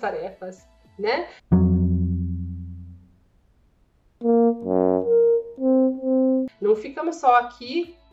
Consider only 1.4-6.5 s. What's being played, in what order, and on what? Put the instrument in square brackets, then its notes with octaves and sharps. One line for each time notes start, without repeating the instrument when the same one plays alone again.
[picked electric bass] F2 F#3
[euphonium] A#3
F#2
A#4
C4
C4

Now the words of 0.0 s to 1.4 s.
tarefas, né?